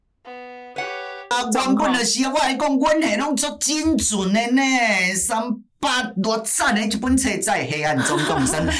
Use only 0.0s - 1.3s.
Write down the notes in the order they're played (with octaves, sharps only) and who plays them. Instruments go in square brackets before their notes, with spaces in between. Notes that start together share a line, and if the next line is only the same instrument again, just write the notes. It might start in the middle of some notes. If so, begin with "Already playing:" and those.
[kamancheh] B3
[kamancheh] G4 C#5 [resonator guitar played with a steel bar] B4 F#5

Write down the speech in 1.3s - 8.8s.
状况。原本的时候我来讲，阮系拢做精准的呢，三。八多赞的一本册在黑暗中动身，